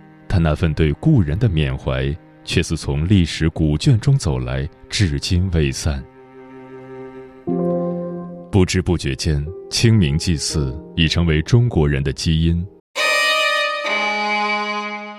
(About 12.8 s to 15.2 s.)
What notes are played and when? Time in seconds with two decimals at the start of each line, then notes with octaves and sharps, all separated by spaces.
12.95 D5 D#5
13.84 G#3